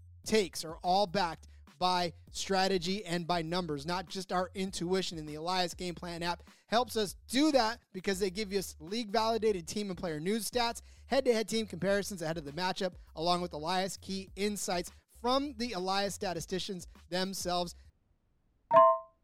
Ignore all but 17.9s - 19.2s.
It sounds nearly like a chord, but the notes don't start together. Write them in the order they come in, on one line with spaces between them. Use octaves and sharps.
A#5 E5 C6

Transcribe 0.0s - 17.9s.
takes are all backed by strategy and by numbers, not just our intuition. And the Elias Game Plan app helps us do that because they give us league validated team and player news stats, head to head team comparisons ahead of the matchup, along with Elias key insights from the Elias statisticians themselves.